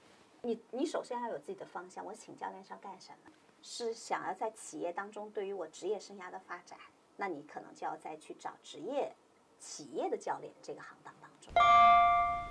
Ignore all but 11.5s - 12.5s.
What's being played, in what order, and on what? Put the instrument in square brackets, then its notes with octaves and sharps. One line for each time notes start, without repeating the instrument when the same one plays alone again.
[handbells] F5 D6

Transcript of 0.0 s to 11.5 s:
你你首先要有自己的方向。我请教练是要干什么？是想要在企业当中对于我职业生涯的发展，那你可能就要再去找职业企业的教练这个行当当中。